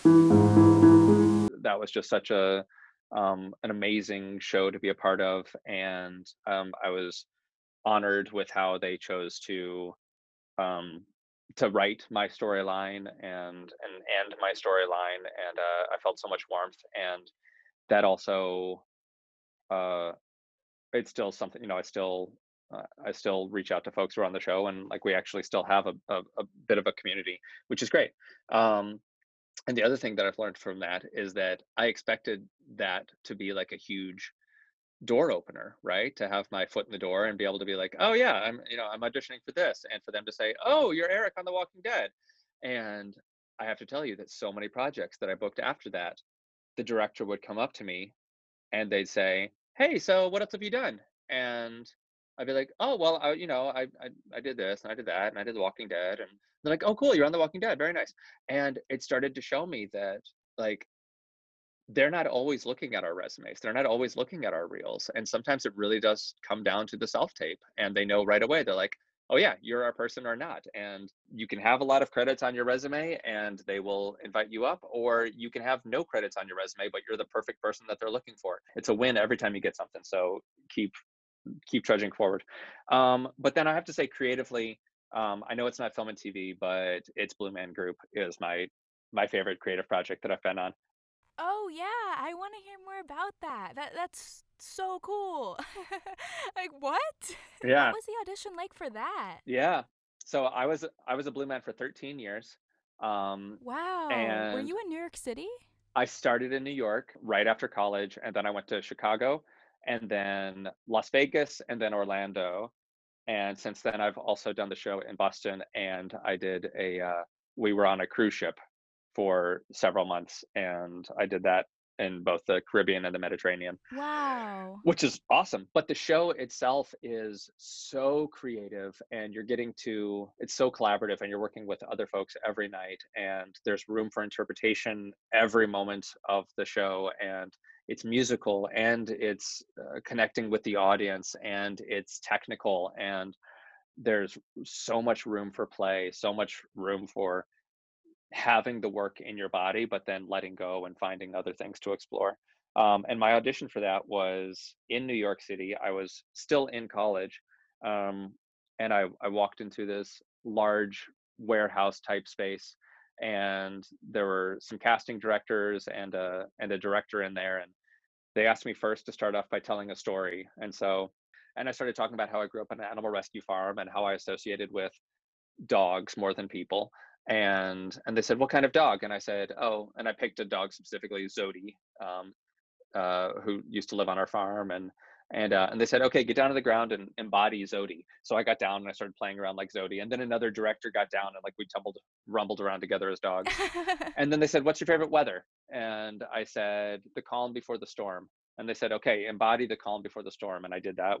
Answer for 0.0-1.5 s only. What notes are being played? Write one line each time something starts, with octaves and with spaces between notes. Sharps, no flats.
E3
G#2
E3
E3
G#3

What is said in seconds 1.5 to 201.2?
that was just such a um, an amazing show to be a part of, and um, I was honored with how they chose to um, to write my storyline and and and my storyline, and uh, I felt so much warmth, and that also uh, it's still something you know. I still uh, I still reach out to folks who are on the show, and like we actually still have a, a, a bit of a community, which is great. Um, and the other thing that I've learned from that is that I expected that to be like a huge door opener, right? To have my foot in the door and be able to be like, oh yeah, I'm you know I'm auditioning for this, and for them to say, oh, you're Eric on The Walking Dead, and I have to tell you that so many projects that I booked after that, the director would come up to me, and they'd say, hey, so what else have you done? And I'd be like, oh well, I, you know, I, I I did this and I did that and I did The Walking Dead, and they're like, oh cool, you're on The Walking Dead, very nice. And it started to show me that like they're not always looking at our resumes, they're not always looking at our reels, and sometimes it really does come down to the self tape, and they know right away. They're like, oh yeah, you're our person or not, and you can have a lot of credits on your resume, and they will invite you up, or you can have no credits on your resume, but you're the perfect person that they're looking for. It's a win every time you get something. So keep keep trudging forward. Um, but then I have to say, creatively, um, I know it's not film and TV, but it's Blue Man Group is my my favorite creative project that I've been on. Oh yeah, I want to hear more about that. That that's so cool. like what? Yeah. What was the audition like for that? Yeah. So I was I was a Blue Man for 13 years. Um, wow. and Were you in New York City? I started in New York right after college, and then I went to Chicago, and then Las Vegas, and then Orlando. And since then, I've also done the show in Boston, and I did a. Uh, we were on a cruise ship for several months, and I did that in both the Caribbean and the Mediterranean. Wow. Which is awesome. But the show itself is so creative and you're getting to it's so collaborative and you're working with other folks every night and there's room for interpretation every moment of the show and it's musical and it's uh, connecting with the audience and it's technical and there's so much room for play, so much room for having the work in your body, but then letting go and finding other things to explore. Um, and my audition for that was in New York City. I was still in college. Um, and I, I walked into this large warehouse type space and there were some casting directors and a and a director in there and they asked me first to start off by telling a story and so and i started talking about how i grew up on an animal rescue farm and how i associated with dogs more than people and and they said what kind of dog? And i said oh and i picked a dog specifically zodi um, uh, who used to live on our farm and and uh, and they said okay get down to the ground and embody zodi. So i got down and i started playing around like zodi and then another director got down and like we tumbled rumbled around together as dogs. And then they said what's your favorite weather? And i said the calm before the storm. And they said okay embody the calm before the storm. And i did that